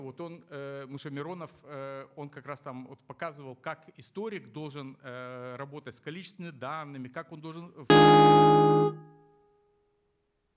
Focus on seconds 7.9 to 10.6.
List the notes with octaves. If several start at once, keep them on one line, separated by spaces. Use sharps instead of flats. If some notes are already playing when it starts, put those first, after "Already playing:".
Already playing: D#3 G#3 D4 F4 G#4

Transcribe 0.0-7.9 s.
Вот он, э, Муша Миронов, э, он как раз там вот показывал, как историк должен работать с количественными данными, как он должен